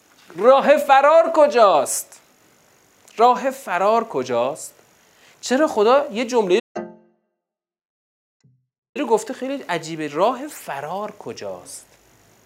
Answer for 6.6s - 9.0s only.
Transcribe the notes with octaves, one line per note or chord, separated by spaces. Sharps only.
F3 A3 F4 G4 D5 D#5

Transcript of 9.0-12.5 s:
رو گفته خیلی عجیبه راه فرار کجاست؟